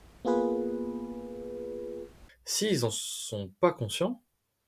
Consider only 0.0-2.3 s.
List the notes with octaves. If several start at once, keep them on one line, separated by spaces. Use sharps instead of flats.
A#3 B3 F4 G#4 B4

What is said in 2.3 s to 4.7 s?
S'ils en sont pas conscients,